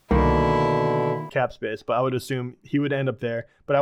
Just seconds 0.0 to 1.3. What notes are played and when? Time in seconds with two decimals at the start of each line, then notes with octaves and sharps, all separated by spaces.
0.11 C2 B2 D3 D#3 A#3 E4